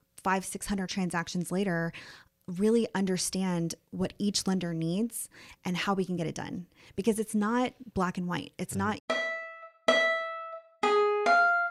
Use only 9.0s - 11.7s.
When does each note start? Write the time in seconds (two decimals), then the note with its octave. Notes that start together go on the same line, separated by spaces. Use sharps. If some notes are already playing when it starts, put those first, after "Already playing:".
9.10 E5
9.88 E5
10.83 G#4
11.26 F5